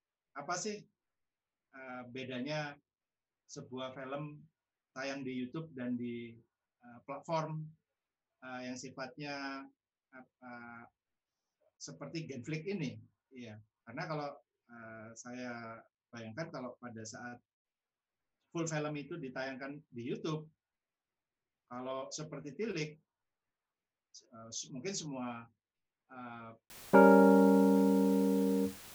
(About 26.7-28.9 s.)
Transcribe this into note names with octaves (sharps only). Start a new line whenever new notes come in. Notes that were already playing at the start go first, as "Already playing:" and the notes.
G3 C#4 A#4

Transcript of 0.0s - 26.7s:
Apa sih uh, bedanya sebuah film tayang di YouTube dan di uh, platform yang sifatnya seperti Genflix ini? Ya karena kalau saya bayangkan kalau pada saat full film itu ditayangkan di YouTube, kalau seperti Tilik, uh, mungkin semua uh,